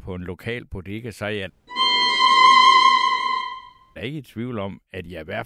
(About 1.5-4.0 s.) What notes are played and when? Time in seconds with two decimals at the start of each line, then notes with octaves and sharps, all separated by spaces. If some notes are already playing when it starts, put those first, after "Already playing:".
1.73 B5 C6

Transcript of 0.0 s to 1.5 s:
på en lokal bodega, så er jeg